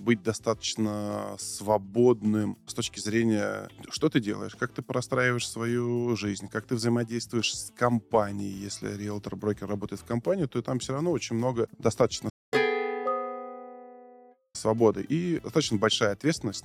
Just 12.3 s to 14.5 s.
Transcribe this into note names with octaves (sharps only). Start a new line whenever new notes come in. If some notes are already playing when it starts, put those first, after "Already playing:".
B3 G#4 A4 G5 A6
C5 D#6